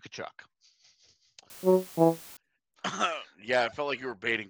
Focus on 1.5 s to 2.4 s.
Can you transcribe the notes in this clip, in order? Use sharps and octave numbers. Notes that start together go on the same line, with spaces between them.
F#3
E3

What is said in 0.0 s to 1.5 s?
Tkachuk.